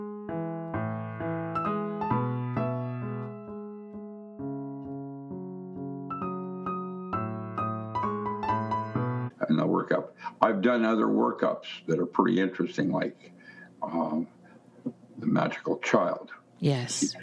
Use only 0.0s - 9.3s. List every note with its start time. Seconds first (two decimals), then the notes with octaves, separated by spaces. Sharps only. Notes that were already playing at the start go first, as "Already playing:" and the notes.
Already playing: G#3
0.29 E3
0.74 A2
1.20 E3
1.55 E6
1.65 G#3 D#6
2.01 A5
2.10 B2 B5
2.57 B2 E5
3.02 G#3
3.48 G#3
3.93 G#3
4.39 C#3
4.85 C#3
5.31 F#3
5.76 C#3
6.10 E6
6.21 F#3 D#6
6.66 F#3 D#6
7.13 A2 E6
7.58 A2 D#6
7.95 B5
8.03 G#3 C#6
8.26 B5
8.43 A5
8.48 A2 B5
8.71 B5
8.95 B2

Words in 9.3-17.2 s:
in the workup. I've done other workups that are pretty interesting, like um, The Magical Child. Yes.